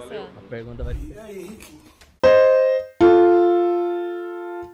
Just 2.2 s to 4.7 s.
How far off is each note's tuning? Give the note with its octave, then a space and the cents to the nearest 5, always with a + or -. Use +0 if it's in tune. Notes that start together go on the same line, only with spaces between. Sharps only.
C5 +0 D#5 +0
F4 +0 A4 +0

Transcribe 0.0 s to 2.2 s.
Alessandro. A pergunta vai. E aí, Henrique?